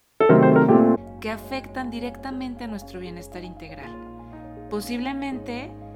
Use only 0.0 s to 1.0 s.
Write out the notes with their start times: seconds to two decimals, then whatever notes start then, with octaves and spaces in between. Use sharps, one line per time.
0.20 A4
0.29 C3 D#3 F#3 A3 C4 A#4
0.43 C5
0.56 A#4
0.68 A#2 A3 C4 G4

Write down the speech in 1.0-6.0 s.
que afectan directamente a nuestro bienestar integral. Posiblemente